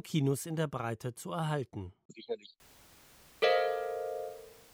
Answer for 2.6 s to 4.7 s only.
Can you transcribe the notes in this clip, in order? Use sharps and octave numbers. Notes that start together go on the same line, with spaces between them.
A4 A#4 C5 D#5 F5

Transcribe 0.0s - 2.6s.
Kinos in der Breite zu erhalten. Sicherlich